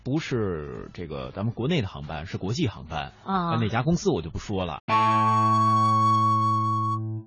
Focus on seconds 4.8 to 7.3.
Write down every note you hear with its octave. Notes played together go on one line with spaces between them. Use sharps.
A2 E5 A5 C#6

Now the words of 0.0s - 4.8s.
不是这个咱们国内的航班，是国际航班啊。哪家公司我就不说了。